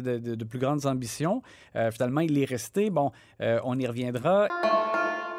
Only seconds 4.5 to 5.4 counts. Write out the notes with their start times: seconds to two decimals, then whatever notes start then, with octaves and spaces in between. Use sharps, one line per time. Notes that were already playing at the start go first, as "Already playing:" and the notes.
Already playing: F4
4.63 A3
4.94 F4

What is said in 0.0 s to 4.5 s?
de, de, de, plus grandes ambitions. Euh, finalement, il est resté. Bon, euh, on y reviendra.